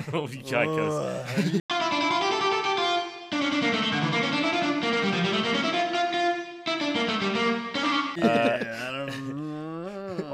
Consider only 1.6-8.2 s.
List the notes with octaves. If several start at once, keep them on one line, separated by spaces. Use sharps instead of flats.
F4
E4
D4
E4
F4
G4
A4
G4
A4
G4
F4
D4
C#4
D4
A#3
A3
A3
D3
E3
A#3
C#4
D4
E4
F4
D4
A#3
A#3
G3
F3
G3
A3
A#3
C#4
E4
F4
F4
F4
E4
D4
A#3
A3
G3
A#3
C#4
D4
C#4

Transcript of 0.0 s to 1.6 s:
yikes.